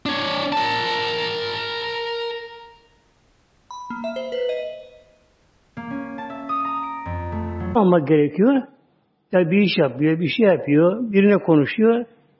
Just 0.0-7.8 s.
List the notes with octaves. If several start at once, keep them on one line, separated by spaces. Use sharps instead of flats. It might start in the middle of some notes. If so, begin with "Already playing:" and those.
D4 C#5
A#4 A5
B5
A#3
E5
C5
B4
D#5
A#3
C#4
A5
E5
D#6
A#5
D7
F2
A3
F#3